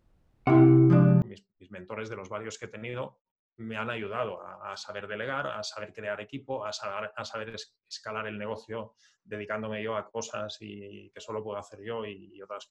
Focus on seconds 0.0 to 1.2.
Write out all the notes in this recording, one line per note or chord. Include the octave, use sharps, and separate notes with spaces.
C3 E4 F#5
F3 G#3 D4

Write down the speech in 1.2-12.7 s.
Mis, mentores de los varios que he tenido me han ayudado a, saber delegar, a saber crear equipo, a saber, escalar el negocio dedicándome yo a cosas y que solo puedo hacer yo y, otras